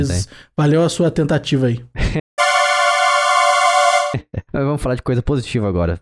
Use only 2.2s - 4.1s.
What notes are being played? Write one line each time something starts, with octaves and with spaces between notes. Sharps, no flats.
D5 F5 F#5 C6 C#6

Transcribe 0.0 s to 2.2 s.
Mas valeu a sua tentativa aí.